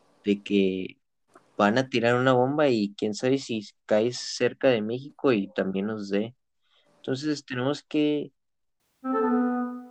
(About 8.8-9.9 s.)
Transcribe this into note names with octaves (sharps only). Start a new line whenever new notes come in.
C4
A4
B3